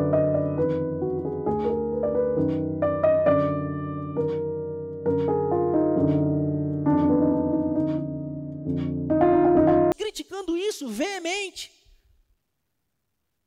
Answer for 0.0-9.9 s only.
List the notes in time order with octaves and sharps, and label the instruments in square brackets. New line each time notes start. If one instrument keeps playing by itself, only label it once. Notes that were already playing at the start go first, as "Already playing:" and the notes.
Already playing: [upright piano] F#2 D3 B4 D5
D#5
D5
F2 D#3 B4
F#4
F#4
G#4
D2 D3 G#4
A#4
G#4
B4
D5
B4
F#2 D#3
D5
D#5
F#2 D3 D5
F#2 D#3 A#4
F#2 D3 A#4
G#4
F4
D#4
F#2 D3
F2 D#3 D4
D4
B3
D#4
D4
D#4
F2 D3 D#4
D#4
F2 D3
D#4
F4
D#4
F4
F#2 D#3 D#4
F4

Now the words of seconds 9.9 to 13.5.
criticando isso veemente.